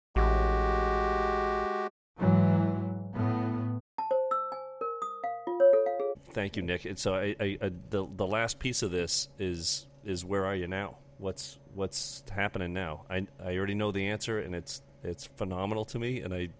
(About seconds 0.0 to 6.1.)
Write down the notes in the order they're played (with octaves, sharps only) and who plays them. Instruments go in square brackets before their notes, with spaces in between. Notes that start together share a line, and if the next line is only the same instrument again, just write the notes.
[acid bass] A1 [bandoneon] G#3 F#4 G4
[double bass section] G#2 E3 F#3
A2 B3
[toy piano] A5
C5
E6
G#5
A#4
D#6
F5
F4
C#5
A4
F5
G#4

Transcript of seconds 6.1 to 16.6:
thank you, Nick. And so, I, I, I, the the last piece of this is is where are you now? What's what's happening now? I I already know the answer, and it's it's phenomenal to me. And I